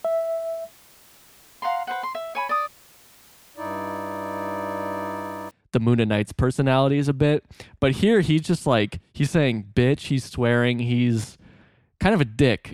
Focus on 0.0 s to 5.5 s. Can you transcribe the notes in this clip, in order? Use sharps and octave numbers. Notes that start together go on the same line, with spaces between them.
E5
F5 F#5 A#5 C6
B4 C5 F#5
C6
E5
C#5 G#5 B5
D5 D#6
G2 D#4 E4 D5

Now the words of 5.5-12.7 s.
the Mooninites personalities a bit. But here he's just like he's saying bitch, he's swearing, he's kind of a dick.